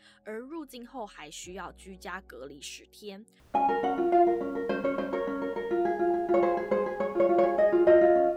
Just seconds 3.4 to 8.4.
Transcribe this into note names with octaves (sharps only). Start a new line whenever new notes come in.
C#4 G#5
A#4
C#4 F#5
F4
F4 F5
A#4
C#4
A#4
C#4 C5
C#4 C#5
C#4 C5
A#4 C#5
C#4
A#4
A#4
F4
G#4
F4
G#4
F4
C#5
G#4 C5
G#4
G#4 C5
G#4
G#4 C#5
F4 C#5
F4
C#5
G#4
G#4 D#5
F4
F4 D#5
F4
C#4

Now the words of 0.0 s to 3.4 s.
而入境后还需要居家隔离十天。